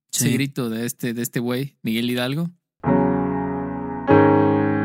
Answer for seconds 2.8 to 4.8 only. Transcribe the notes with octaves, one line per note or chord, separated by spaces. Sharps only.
E2 C#3 F#3
G#2 D#3 G#3 C#4